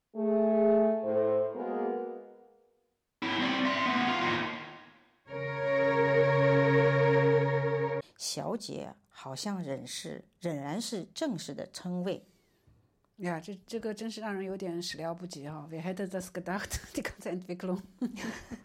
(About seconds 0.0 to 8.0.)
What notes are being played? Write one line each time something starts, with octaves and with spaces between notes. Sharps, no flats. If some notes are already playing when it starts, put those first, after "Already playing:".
A3 G#4
A2 C5
G#3 A#3 B3 F#4 G#4 A#4
F#3 E4
C4 D5
E5 C6
A3 B3
F4
D#2 A2
C#3 A#4 C#5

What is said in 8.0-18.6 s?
小姐好像仍是仍然是正式的称谓。Ja, 这这个真是让人有点始料不及啊！Wer hätte das gedacht? Die ganze Entwicklung.